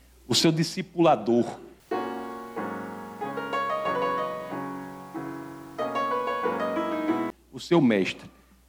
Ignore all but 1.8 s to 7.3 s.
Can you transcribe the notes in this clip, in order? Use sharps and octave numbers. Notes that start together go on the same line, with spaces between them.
A#2 A#3 C#4 F#4
G#2 F#3 A#3 C#4
C#3 G#3 C#4 G#4
A#4
C#5
D#5
E2 C#3 F#3 C#5
B4
C#5
D#5
C#3 F#3 C#4
F#2 C#3 E3
B2 A#3 C#4 D#5
C#5
B4
C#5
G#2 F#3 A#3 C#4 B4
D#5
E4
D#4
B2 G#3 B3 E4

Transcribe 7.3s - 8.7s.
o seu mestre.